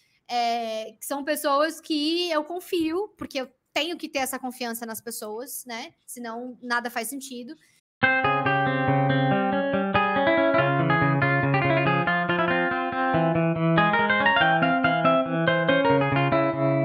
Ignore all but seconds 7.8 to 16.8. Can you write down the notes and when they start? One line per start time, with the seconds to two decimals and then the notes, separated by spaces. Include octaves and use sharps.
8.03 C4 C5
8.24 C#3 G#4
8.45 C#3 G4
8.67 C4
8.88 C#3
9.10 C4
9.31 G3
9.53 C#4
9.73 G3
9.94 G3 G#4
10.16 C#4
10.27 E4
10.37 C#4
10.54 E4
10.58 C#3 F4
10.79 E3
10.90 G#4
11.02 C#3
11.22 C#3 F4
11.43 C#3
11.54 G4
11.62 F4
11.64 C#3
11.70 E4
11.77 F4
11.85 F3 G#4
12.07 F3 F4
12.29 F3 F4
12.39 E4
12.48 C4 F4
12.71 C4
12.92 C4
13.14 E3
13.35 E3
13.56 E3
13.78 G#3 G#4
13.93 A#4
13.99 G#3
14.10 C5
14.20 C#4
14.26 A#5
14.36 F5
14.41 E3 G5
14.62 C4 F5
14.84 E3 F5
15.04 C4 E5
15.26 E3
15.48 E3 C5
15.69 C#4 C5
15.85 A#4
15.90 C#3
16.01 G#4
16.12 C#3 F4
16.32 C#3 E4
16.53 C#3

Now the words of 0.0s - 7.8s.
é, que são pessoas que eu confio, porque eu tenho que ter essa confiança nas pessoas, né? Senão nada faz sentido.